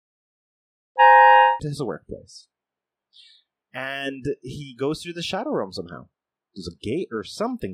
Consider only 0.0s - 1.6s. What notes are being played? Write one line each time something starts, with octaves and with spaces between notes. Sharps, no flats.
C5 G#5 A#5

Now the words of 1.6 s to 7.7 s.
to his workplace. And he goes through the Shadow Realm somehow. There's a gate or something,